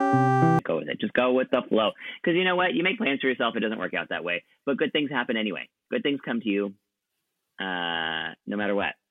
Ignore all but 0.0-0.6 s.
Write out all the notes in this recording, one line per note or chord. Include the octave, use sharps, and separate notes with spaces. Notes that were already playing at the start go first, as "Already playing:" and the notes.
Already playing: C#4 G4
C3
E3